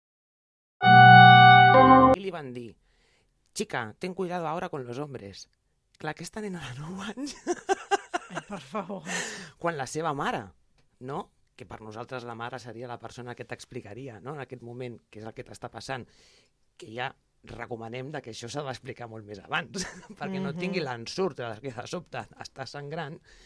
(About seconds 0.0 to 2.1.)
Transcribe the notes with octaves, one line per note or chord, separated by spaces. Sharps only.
B2 F#3 A3 G4 F#5
D#2 C4 C6